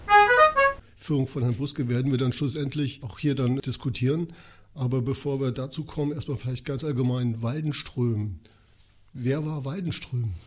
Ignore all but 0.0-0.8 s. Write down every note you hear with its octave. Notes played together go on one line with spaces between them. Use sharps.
G#4
B4
D#5
C#5